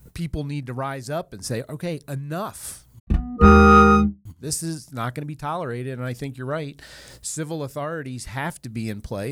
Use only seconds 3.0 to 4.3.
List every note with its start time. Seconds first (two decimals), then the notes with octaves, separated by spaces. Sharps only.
3.10 A#3 B3
3.41 D#2 G#3 G4 A#4 D#6